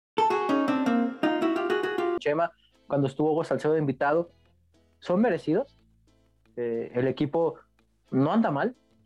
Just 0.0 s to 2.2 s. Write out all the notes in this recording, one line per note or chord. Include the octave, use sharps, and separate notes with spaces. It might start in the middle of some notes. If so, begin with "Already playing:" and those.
A4
F#4 G#4
C#4 D#4
C4 D4
A#3 C4
D#4 F4
E4 F#4
F4 G4
F#4 G#4
F#4 G#4
F4 G4